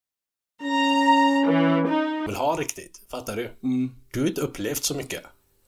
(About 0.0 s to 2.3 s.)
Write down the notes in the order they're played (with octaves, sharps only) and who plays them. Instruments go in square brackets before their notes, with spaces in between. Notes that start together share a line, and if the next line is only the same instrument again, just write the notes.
[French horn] C#4 [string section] A#5
[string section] E3
D#4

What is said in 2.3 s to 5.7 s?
vill ha riktigt. Fattar du? Du har inte upplevt så mycket.